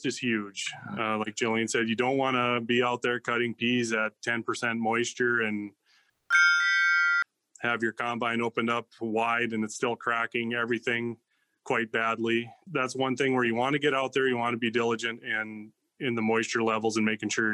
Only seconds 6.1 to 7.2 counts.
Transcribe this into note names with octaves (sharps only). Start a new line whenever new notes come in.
F6 G6 C#7
B6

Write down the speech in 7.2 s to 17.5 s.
have your combine opened up wide and it's still cracking everything quite badly. That's one thing where you want to get out there, you want to be diligent in in the moisture levels and making sure